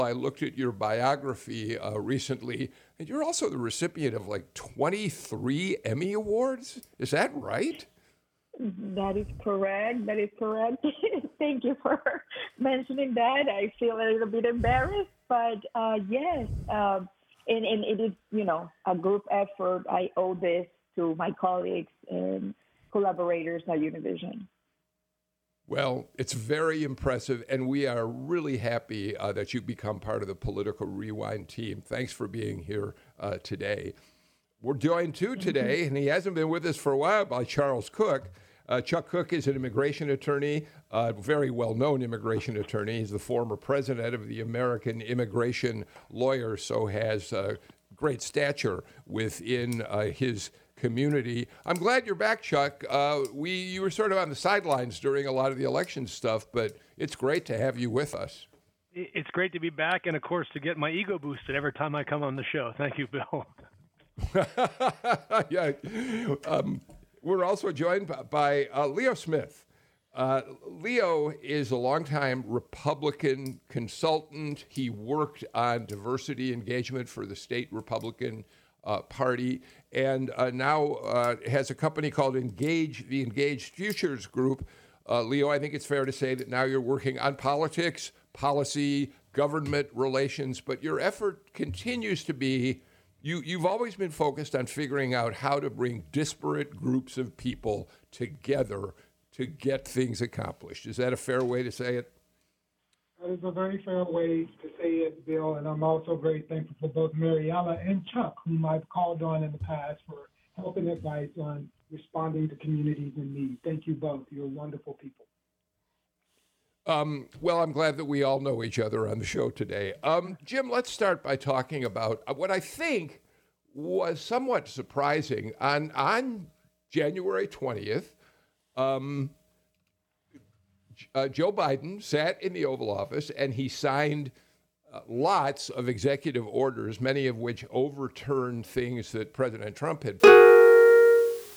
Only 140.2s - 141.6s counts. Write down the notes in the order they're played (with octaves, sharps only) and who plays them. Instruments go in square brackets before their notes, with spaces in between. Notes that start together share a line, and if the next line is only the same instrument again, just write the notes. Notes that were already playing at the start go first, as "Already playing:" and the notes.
[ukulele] F#4 G#4 [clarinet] A#4